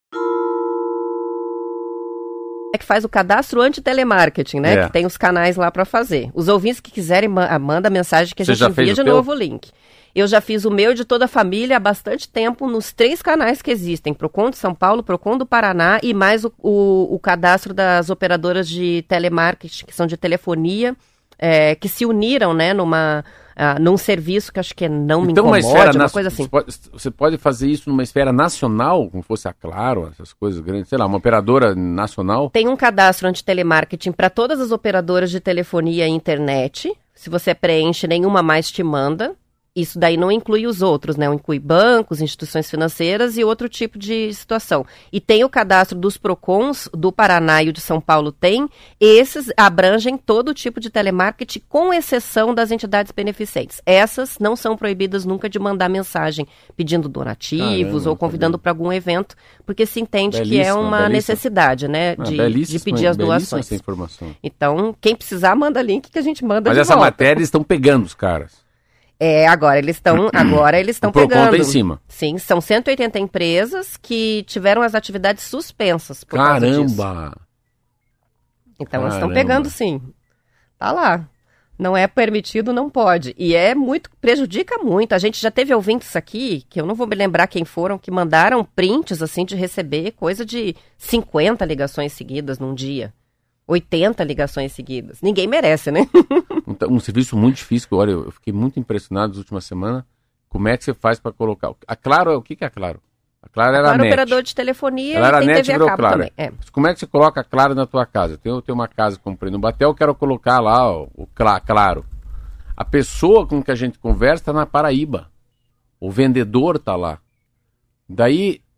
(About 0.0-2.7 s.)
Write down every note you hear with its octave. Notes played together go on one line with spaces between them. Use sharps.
E4 F4 A#4 A5 B5 C6